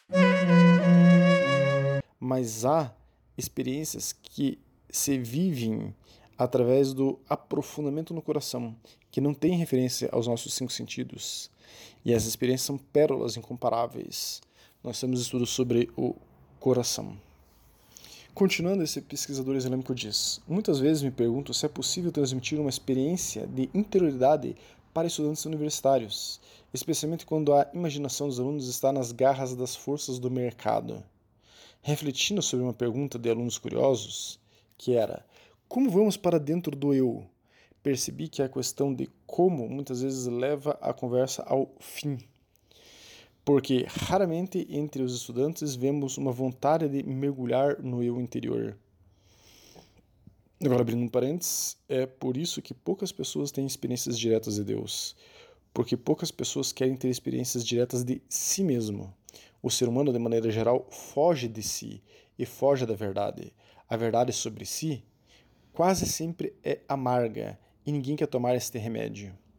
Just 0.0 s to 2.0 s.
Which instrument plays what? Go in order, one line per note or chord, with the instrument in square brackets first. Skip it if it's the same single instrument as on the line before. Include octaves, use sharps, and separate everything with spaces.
[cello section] F#3 [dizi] C#5
[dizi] B4
C#5
[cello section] F3 [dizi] B4 C#5
[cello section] F3 [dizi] D#5
[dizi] C#5
[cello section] C#3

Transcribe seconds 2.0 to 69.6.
mas há experiências que se vivem através do aprofundamento no coração, que não tem referência aos nossos cinco sentidos. E essas experiências são pérolas incomparáveis. Nós temos estudos sobre o coração. Continuando, esse pesquisador islâmico diz: Muitas vezes me pergunto se é possível transmitir uma experiência de interioridade para estudantes universitários, especialmente quando a imaginação dos alunos está nas garras das forças do mercado. Refletindo sobre uma pergunta de alunos curiosos, que era: Como vamos para dentro do eu? Percebi que a questão de como muitas vezes leva a conversa ao fim porque raramente entre os estudantes vemos uma vontade de mergulhar no eu interior. Agora, abrindo um parênteses, é por isso que poucas pessoas têm experiências diretas de Deus, porque poucas pessoas querem ter experiências diretas de si mesmo. O ser humano, de maneira geral, foge de si e foge da verdade. A verdade sobre si quase sempre é amarga e ninguém quer tomar este remédio.